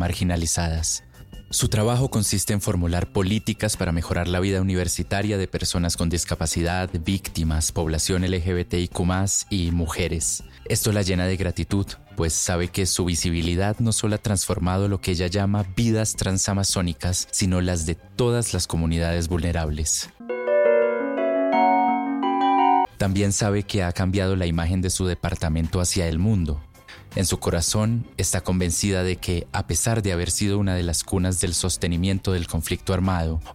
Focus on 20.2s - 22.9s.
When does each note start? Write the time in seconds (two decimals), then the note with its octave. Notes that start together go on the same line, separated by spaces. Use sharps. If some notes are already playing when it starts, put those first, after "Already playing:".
Already playing: A#3
20.29 F#4 B4
20.47 F#4 B4 D5
20.65 A#3 A#4 C#5
20.82 A#3 B4
21.00 C#4
21.17 F#4 C#5 E5
21.36 C#4
21.52 A#3 F#5 A#5
21.71 C#4
21.88 A#3
22.06 C#4
22.23 F#4 G5 B5
22.40 C#4 G5 B5
22.58 F#4 F#5 A#5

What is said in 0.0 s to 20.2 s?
marginalizadas. Su trabajo consiste en formular políticas para mejorar la vida universitaria de personas con discapacidad, víctimas, población LGBTIQ y mujeres. Esto la llena de gratitud, pues sabe que su visibilidad no solo ha transformado lo que ella llama vidas transamazónicas, sino las de todas las comunidades vulnerables.